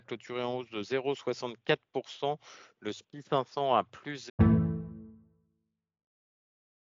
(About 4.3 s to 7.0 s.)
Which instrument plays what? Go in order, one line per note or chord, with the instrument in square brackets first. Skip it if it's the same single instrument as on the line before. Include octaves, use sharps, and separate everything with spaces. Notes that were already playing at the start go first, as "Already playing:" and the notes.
[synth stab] C#2 F#2 A2 E3 A3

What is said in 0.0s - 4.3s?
clôturé en hausse de 0,64%, le SPI 500 à plus